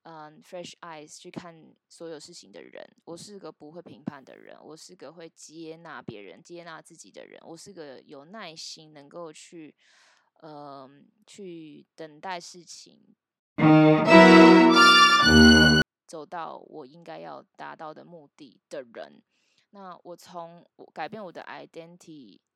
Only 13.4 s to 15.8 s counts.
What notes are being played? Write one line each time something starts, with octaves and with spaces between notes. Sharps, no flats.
D#3
F#3 B3 E4 F#4 A#4 E5
D6 F6 A6
D#2 F#6